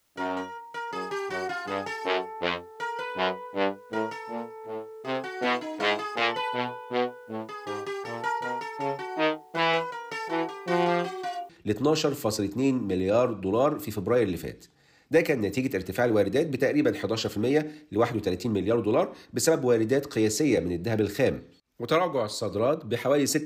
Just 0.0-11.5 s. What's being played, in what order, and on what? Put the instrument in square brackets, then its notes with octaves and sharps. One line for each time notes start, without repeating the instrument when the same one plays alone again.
[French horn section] F#2 [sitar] A#4
[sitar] A#4
A#4
[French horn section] F#2 [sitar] G#4
[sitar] G4
[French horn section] F#2 [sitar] F#4
[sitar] F4
[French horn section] G2 [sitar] G#4
[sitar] A4
[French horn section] F#2
F2
[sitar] A#4
B4
[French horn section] F#2
G2
[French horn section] A2 [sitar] A#4
[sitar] A4
[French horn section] A#2
A2
[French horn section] C3 [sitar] G#4
[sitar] F#4
[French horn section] B2 [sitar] E4
[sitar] D#4
[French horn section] G#2 [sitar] E4
[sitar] G#4
[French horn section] A#2 [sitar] A4
[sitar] B4
[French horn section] B2
B2
A2
[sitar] G#4
[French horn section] G#2 [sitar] G4
[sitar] G4
[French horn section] A#2 [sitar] A4
[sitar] A#4
[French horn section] B2 [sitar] A#4
[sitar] A4
[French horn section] C#3 [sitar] A4
[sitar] F#4
[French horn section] D#3
[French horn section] E3 [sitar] B4
[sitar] B4
A#4
A4
[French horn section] E3 [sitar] F#4
[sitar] G4
[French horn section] F3 [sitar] F#4
[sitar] G4
F#4
F4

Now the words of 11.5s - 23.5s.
ل 12.2 مليار دولار في فبراير اللي فات. ده كان نتيجة ارتفاع الواردات بتقريبا 11% ل 31 مليار دولار بسبب واردات قياسية من الذهب الخام وتراجع الصادرات بحوالي 6%